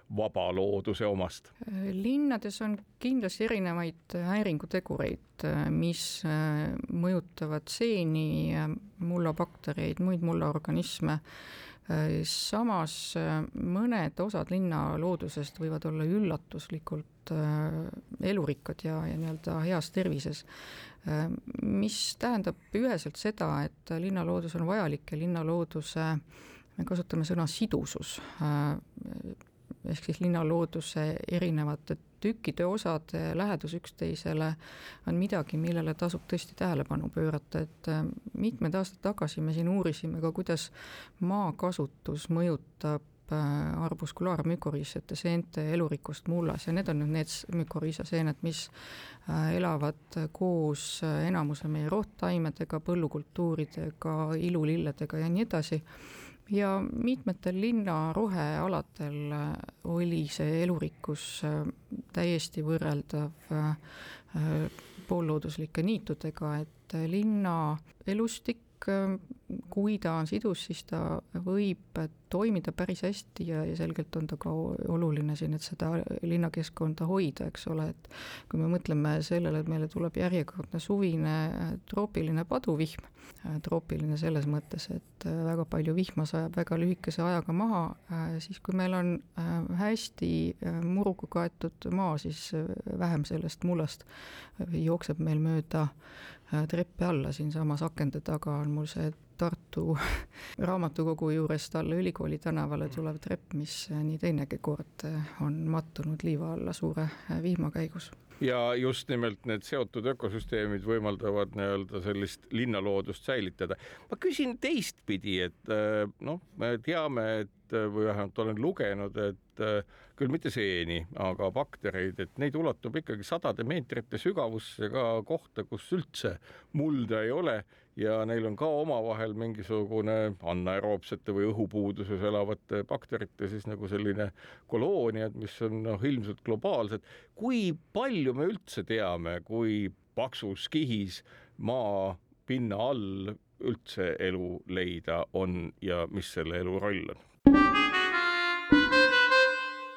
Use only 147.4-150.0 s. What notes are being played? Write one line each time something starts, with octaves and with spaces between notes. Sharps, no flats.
C#4
D4 G4
G#4
F#4
F4
D4 B4
C5
B4
C5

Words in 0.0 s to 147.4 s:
vaba looduse omast? linnades on kindlasti erinevaid häiringutegureid, mis äh, mõjutavad seeni, mullabaktereid, muid mullaorganisme äh, samas mõned osad linna loodusest võivad olla üllatuslikult elurikkad ja, ja nii-öelda heas tervises. mis tähendab üheselt seda, et linnaloodus on vajalik ja linnalooduse me kasutame sõna sidusus, äh, ehk siis linnalooduse erinevate tükkide osade lähedus üksteisele on midagi, millele tasub tõesti tähelepanu pöörata, et äh, mitmed aastad tagasi me siin uurisime ka, kuidas maakasutus mõjutab äh, arbuskulaarmükoriisete seente elurikkust mullas. Ja need on nüüd need mükoriisaseened, mis elavad koos enamuse meie rohttaimedega, põllukultuuridega, ilulilledega ja nii edasi ja mitmetel linna rohealadel äh, oli see elurikkus äh, täiesti võrreldav äh, poollooduslike niitudega, et linna elustik, kui ta on sidus, siis ta võib toimida päris hästi ja, ja selgelt on ta ka oluline siin, et seda linnakeskkonda hoida, eks ole, et kui me mõtleme sellele, et meile tuleb järjekordne suvine äh, troopiline paduvihm, äh, troopiline selles mõttes, et äh, väga palju vihma sajab väga lühikese ajaga maha, siis kui meil on hästi muruga kaetud maa, siis vähem sellest mullast jookseb meil mööda treppe alla, siinsamas akende taga on mul see Tartu raamatukogu juurest alla Ülikooli tänavale tulev trepp, mis nii teinegi kord on mattunud liiva alla suure vihma käigus ja just nimelt need seotud ökosüsteemid võimaldavad nii-öelda sellist linnaloodust säilitada. ma küsin teistpidi, et noh, me teame, et või vähemalt olen lugenud, et Äh, küll mitte seeni, aga baktereid, et neid ulatub ikkagi sadade meetrite sügavusse ka kohta, kus üldse mulda ei ole ja neil on ka omavahel mingisugune anaeroobsete või õhupuuduses elavate bakterite siis nagu selline kolooniad, mis on noh, ilmselt globaalsed. kui palju me üldse teame, kui paksus kihis maa pinna all üldse elu leida on ja mis selle elu roll on?